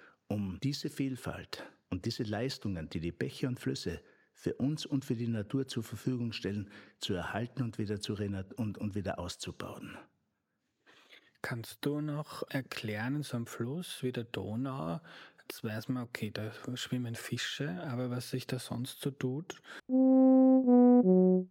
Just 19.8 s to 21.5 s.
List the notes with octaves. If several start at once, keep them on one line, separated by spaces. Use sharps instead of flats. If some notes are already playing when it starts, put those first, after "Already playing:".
C4
B3
F#3